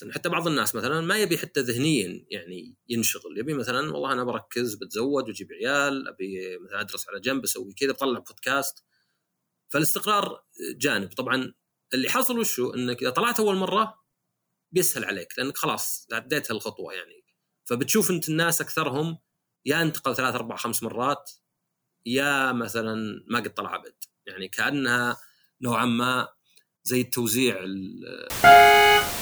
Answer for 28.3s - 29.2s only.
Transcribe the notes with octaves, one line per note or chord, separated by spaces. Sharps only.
G#4 F5 F#5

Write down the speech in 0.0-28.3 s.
يعني حتى بعض الناس مثلا ما يبي حتى ذهنيا يعني ينشغل. يبي مثلا والله أنا بركز بتزوج وأجيب عيال أبي مثلا أدرس على جنب أسوي كذا بطلع بودكاست فالاستقرار جانب. طبعا اللي حصل وشو؟ إنك إذا طلعت أول مرة بيسهل عليك لأنك خلاص عديت هالخطوه يعني. فبتشوف أنت الناس أكثرهم يا انتقل ثلاث أربع خمس مرات يا مثلا ما قد طلع ابد يعني كأنها نوعا ما زي التوزيع